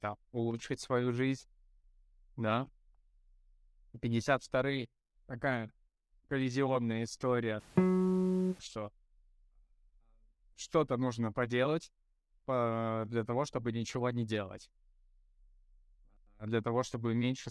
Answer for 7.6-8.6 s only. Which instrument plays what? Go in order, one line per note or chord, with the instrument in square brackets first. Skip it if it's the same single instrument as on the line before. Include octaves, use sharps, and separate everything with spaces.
[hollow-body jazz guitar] F#3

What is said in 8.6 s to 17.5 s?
что что-то нужно поделать, для того, чтобы ничего не делать. Для того, чтобы меньше